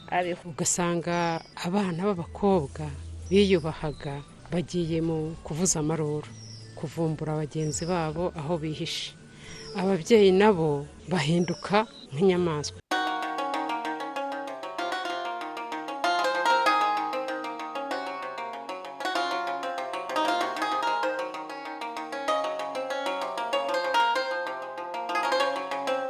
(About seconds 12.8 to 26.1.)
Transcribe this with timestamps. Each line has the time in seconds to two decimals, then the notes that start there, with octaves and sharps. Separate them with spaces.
12.91 D#3 F#4
13.07 A#3
13.22 D#3
13.38 C#4
13.54 D#3
13.69 A#3
13.85 D#3
14.00 C#4
14.16 C#4
14.32 D#3
14.47 C3
14.63 F#3
14.78 C3 F4
14.92 F#3 F#4
15.05 C3 F4
15.25 A#3
15.41 D#3
15.57 A#3
15.72 D#3
15.88 C#4
16.04 F3 F4
16.19 G#3
16.24 C5
16.35 F3
16.45 C4 A#4
16.66 D#3 G#4
16.81 G#3
16.97 D#3
17.13 C4
17.28 D#3
17.44 A#3
17.59 D#3
17.75 C#4
17.91 C3 F#4
18.06 F#3
18.22 C3
18.38 A#3
18.53 C#3
18.69 F#3
18.85 C#3
19.00 C#4
19.05 F#4
19.15 C#3 F4
19.31 F#3
19.47 C#3
19.63 C4
19.78 C3
19.93 F#3
20.09 C3
20.16 D#4
20.25 A#3 F4
20.41 C3 F#4
20.56 D#3
20.62 G#4
20.72 C3
20.83 G#3 A#4
21.03 D#3 C5
21.19 F#3
21.34 D#3
21.49 C#4
21.65 D#3
21.81 A#3
21.97 D#3
22.12 C#4
22.28 C#3 D#5
22.44 F#3
22.59 C#3
22.75 C4
22.90 C#4
23.06 F#3
23.21 C3
23.38 A#3
23.53 C#3 C#5
23.69 F3
23.74 C5
23.84 C#3
23.94 A#4
24.00 A#3
24.15 C4 C5
24.31 F3
24.47 C3
24.62 G#3
24.78 F3
24.94 A#3
25.09 F3
25.15 G#4
25.23 C#4 A#4
25.32 C5
25.40 C#3 C#5
25.56 F#3
25.71 C#3
25.87 C4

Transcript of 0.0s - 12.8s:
abeho. Ugasanga abana b'abakobwa biyubahaga bagiye mu kuvuza amaruru kuvumbura bagenzi babo aho bihishe. Ababyeyi nabo bahinduka nk'inyamaswa.